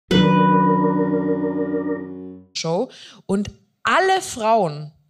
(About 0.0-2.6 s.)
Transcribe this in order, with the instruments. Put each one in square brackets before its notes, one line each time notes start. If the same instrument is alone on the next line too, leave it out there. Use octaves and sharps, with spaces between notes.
[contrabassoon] F#2 [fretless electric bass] D#3 F#3 [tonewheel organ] D4 A#4 [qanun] B4